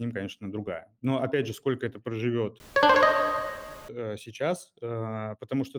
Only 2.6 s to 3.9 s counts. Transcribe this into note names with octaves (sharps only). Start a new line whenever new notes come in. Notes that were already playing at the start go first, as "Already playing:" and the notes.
C#5
D4
C5
C#5
D#5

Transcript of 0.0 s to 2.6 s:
ним, конечно, другая. Но, опять же, сколько это проживет